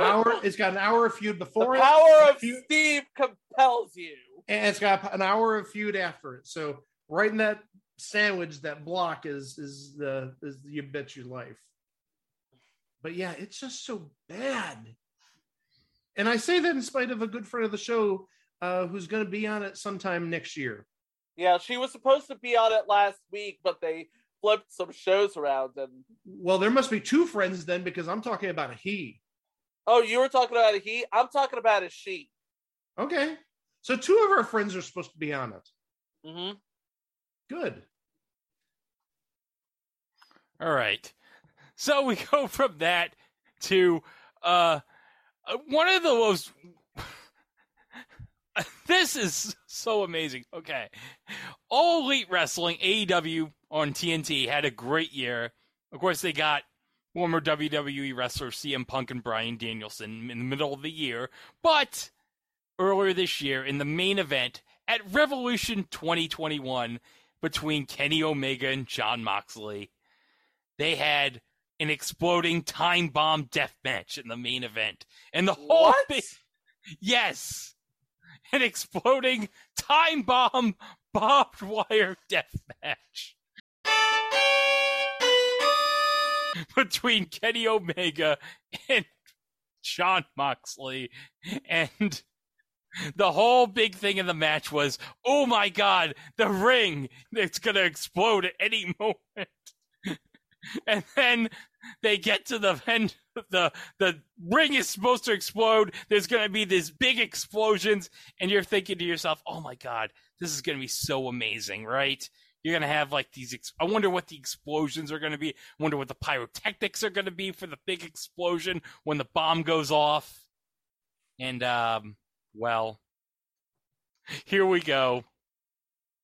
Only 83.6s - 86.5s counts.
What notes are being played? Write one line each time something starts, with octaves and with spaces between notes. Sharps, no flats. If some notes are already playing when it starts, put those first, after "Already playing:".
A4 D5
C#5 G5
B4
D5 D#6